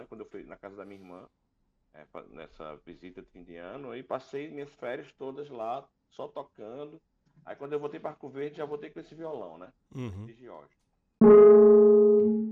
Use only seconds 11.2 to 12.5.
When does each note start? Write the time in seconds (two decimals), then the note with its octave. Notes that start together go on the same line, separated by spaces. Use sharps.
11.21 A3 G#4